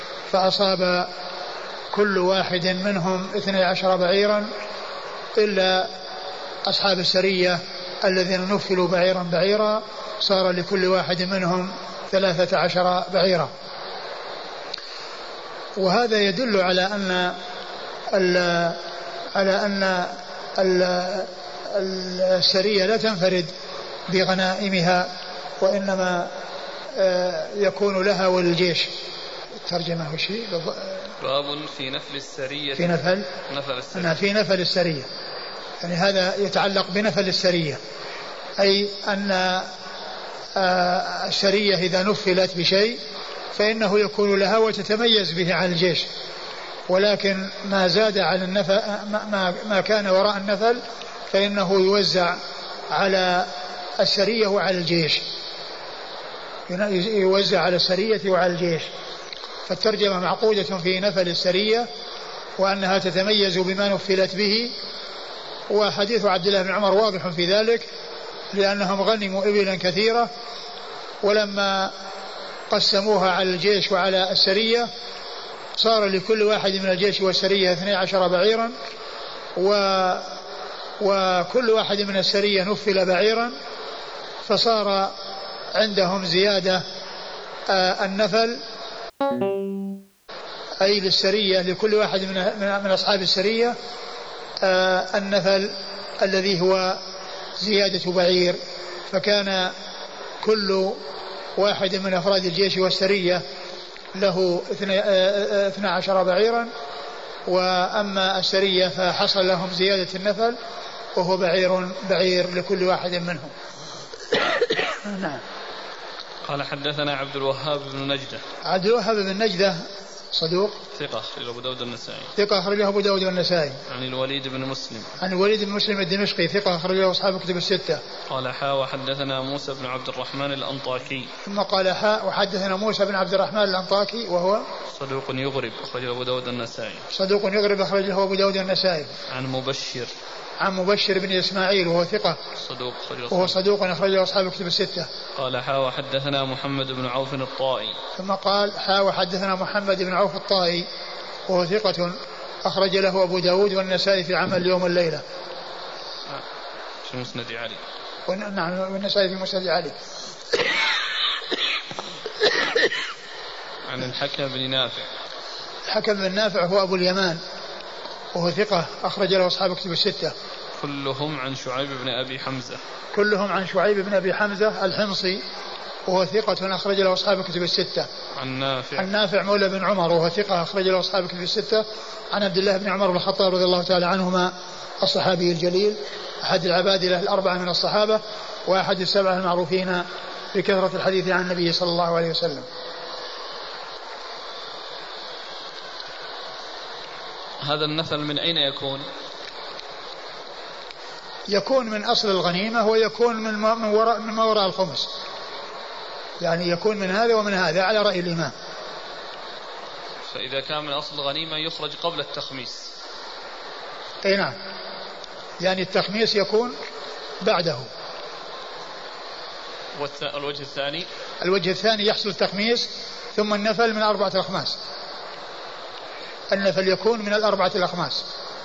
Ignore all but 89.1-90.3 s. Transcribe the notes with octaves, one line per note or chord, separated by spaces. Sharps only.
C#4
B2
G3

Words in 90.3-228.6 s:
أي للسرية لكل واحد من, من أصحاب السرية آه النفل الذي هو زيادة بعير. فكان كل واحد من أفراد الجيش والسرية له اثنى عشر بعيرا. وأما السرية فحصل لهم زيادة النفل وهو بعير بعير لكل واحد منهم. نعم. قال حدثنا عبد الوهاب بن نجدة. عبد الوهاب بن نجدة صدوق. ثقة أخرجه أبو داود النسائي. ثقة أخرجه أبو داود والنسائي عن الوليد بن مسلم. عن الوليد بن مسلم الدمشقي ثقة أخرجه أصحاب كتب الستة. قال حا وحدثنا موسى بن عبد الرحمن الأنطاكي. ثم قال حاء وحدثنا موسى بن عبد الرحمن الأنطاكي وهو صدوق يغرب أخرجه أبو داود النسائي. صدوق يغرب أخرجه أبو داود النسائي. عن مبشر. عن مبشر بن إسماعيل وهو ثقة. صدوق أخرجه وهو صدوق أخرجه أصحاب كتب الستة. قال حا وحدثنا محمد بن عوف الطائي. ثم قال حاء وحدثنا محمد بن عوف الطائي. وهو ثقة أخرج له أبو داود والنسائي في عمل اليوم والليلة في مسند علي. نعم والنسائي في مسند علي. عن الحكم بن نافع. الحكم بن نافع هو أبو اليمان. وهو ثقة أخرج له أصحاب كتب الستة. كلهم عن شعيب بن أبي حمزة. كلهم عن شعيب بن أبي حمزة الحمصي. وهو ثقة أخرج له أصحاب كتب الستة. عن نافع. عن نافع مولى بن عمر وهو ثقة أخرج له أصحاب كتب الستة. عن عبد الله بن عمر بن الخطاب رضي الله تعالى عنهما الصحابي الجليل. أحد العبادلة الأربعة من الصحابة وأحد السبعة المعروفين بكثرة الحديث عن النبي صلى الله عليه وسلم. هذا النفل من أين يكون؟ يكون من أصل الغنيمة ويكون من ما من وراء من ما وراء الخمس. يعني يكون من هذا ومن هذا على رأي الإمام. فإذا كان من أصل الغنيمة يخرج قبل التخميس. أي نعم. يعني التخميس يكون بعده. والوجه الثاني؟ الوجه الثاني يحصل التخميس ثم النفل من أربعة الأخماس. النفل يكون من الأربعة الأخماس.